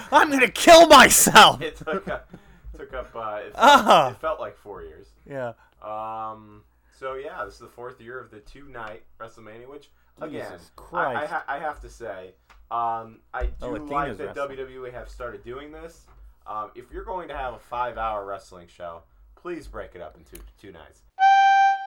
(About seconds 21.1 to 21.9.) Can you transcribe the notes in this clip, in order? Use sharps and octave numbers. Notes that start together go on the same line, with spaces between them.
G5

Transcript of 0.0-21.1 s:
I'm going to kill myself. It took, up, took up. Uh, it, felt, Ah. it felt like four years. Yeah. Um. So yeah, this is the fourth year of the two night WrestleMania, which again, I, I, ha- I have to say, um, I do Oh, like that wrestling. WWE have started doing this. Um, if you're going to have a five hour wrestling show, please break it up into two nights.